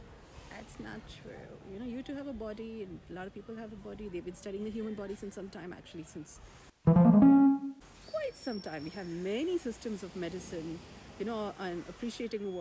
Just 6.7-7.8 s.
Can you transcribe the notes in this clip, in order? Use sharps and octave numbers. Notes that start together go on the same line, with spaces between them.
E3
F3
A#3
G#3
C#4